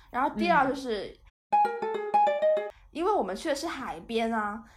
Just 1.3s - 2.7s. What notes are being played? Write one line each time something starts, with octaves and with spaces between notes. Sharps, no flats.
G#5
A#4
A4
G#4
G#5
D5
D#5
G#4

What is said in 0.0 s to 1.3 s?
然后第二就是，